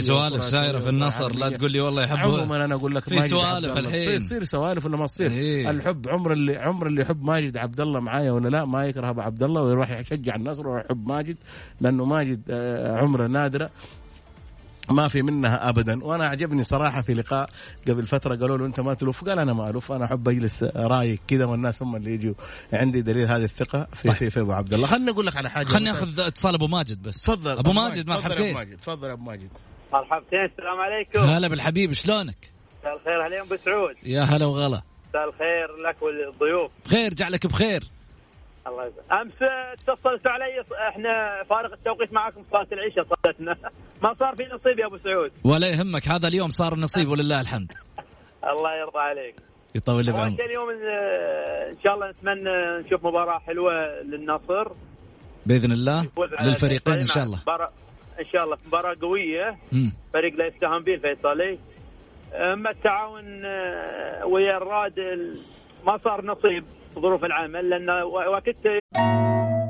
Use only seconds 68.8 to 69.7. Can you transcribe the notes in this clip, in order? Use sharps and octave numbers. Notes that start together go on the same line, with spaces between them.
A2 A#3 F#4 E5 A#5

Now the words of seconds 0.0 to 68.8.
سوالف سايره في النصر لا. تقول لي والله يحب عموما أنا أقول لك في سوالف. الحين. تصير سوالف ولا ما تصير إيه. الحب عمر اللي عمر اللي يحب ماجد عبد الله معايا ولا لا ما يكره أبو عبد الله ويروح يشجع النصر ويروح يحب ماجد لأنه ماجد آه، عمره نادرة ما في منها ابدا. وأنا عجبني صراحة في لقاء قبل فترة قالوا له أنت ما تلف قال أنا ما الف أنا أحب أجلس رايق كذا والناس هم اللي يجوا. عندي دليل هذه الثقة في في, في أبو عبد الله. خليني أقول لك على حاجة. خلينا مثلاً. ناخذ اتصال أبو ماجد بس. تفضل. أبو ماجد تفضل يا أبو مرحبتين ماجد. تفضل يا أبو ماجد. مرحبتين السلام عليكم. هلا بالحبيب شلونك؟ مساء الخير عليهم أبو سعود. يا هلا وغلا. مساء الخير لك والضيوف. بخير جعلك بخير. الله أمس اتصلت علي إحنا فارق التوقيت معاكم صلاة العشاء صلاتنا ما صار في نصيب يا أبو سعود. ولا يهمك هذا اليوم صار النصيب ولله الحمد. الله يرضى عليك. يطول لي بعمرك اليوم ان شاء الله نتمنى نشوف مباراة حلوة للنصر. بإذن الله للفريقين إن شاء الله. إن شاء الله مباراة قوية. مم. فريق لا يستهان به الفيصلي. أما التعاون آه، ويا الراد ال- ما صار نصيب. ظروف العمل لأن وقت